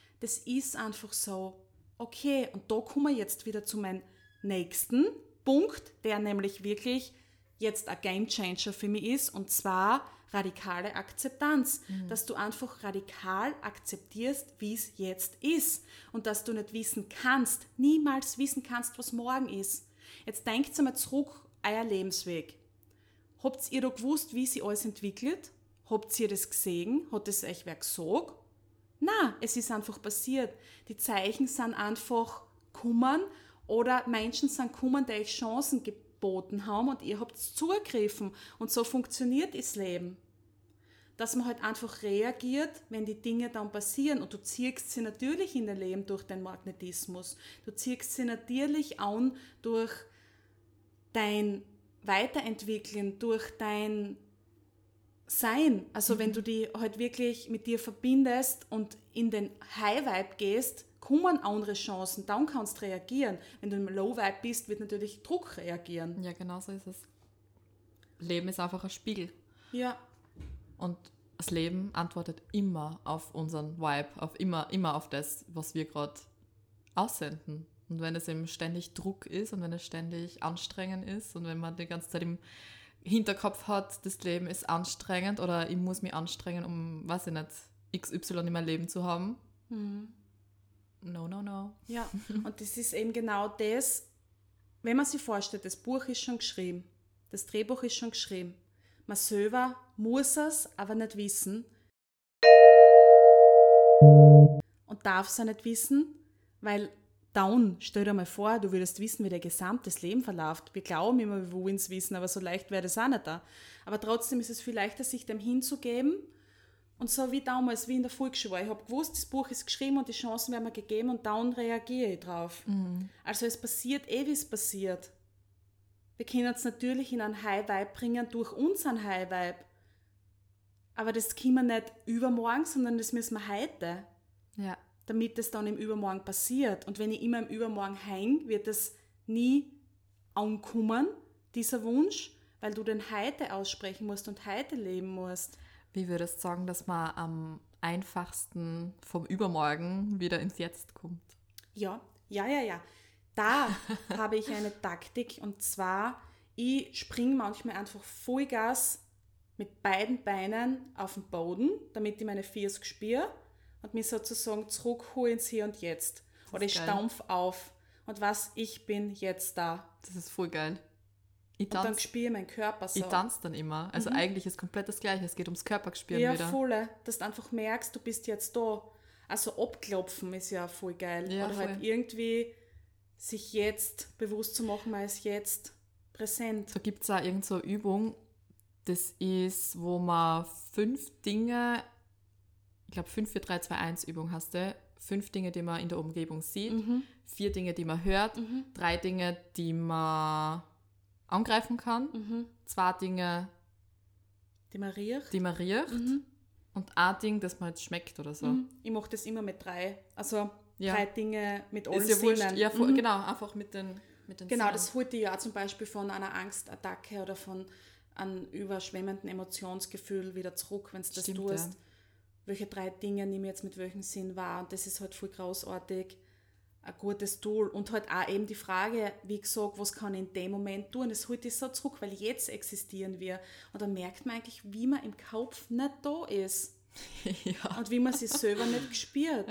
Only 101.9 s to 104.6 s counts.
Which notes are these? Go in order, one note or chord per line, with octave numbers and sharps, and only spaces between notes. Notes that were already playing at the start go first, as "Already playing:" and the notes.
A#4 D#5 F5
D3